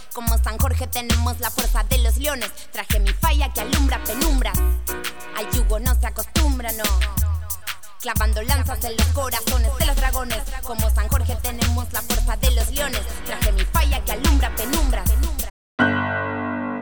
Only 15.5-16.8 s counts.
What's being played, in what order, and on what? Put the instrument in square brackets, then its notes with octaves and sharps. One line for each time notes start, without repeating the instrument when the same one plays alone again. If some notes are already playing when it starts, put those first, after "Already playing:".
[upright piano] G1 F#6 G6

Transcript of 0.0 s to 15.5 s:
Como San Jorge tenemos la fuerza de los leones. Traje mi falla que alumbra penumbras. Al yugo no se acostumbra, no. Clavando lanzas en los corazones de los dragones. Como San Jorge tenemos la fuerza de los leones. Traje mi falla que alumbra penumbras.